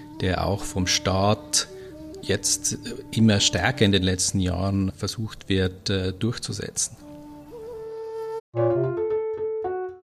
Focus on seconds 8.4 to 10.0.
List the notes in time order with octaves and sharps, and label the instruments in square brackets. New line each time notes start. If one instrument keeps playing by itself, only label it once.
[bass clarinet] A#2 [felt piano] C#5
[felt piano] F4
[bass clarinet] C3
[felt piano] F4
A4
A4
A4
F#4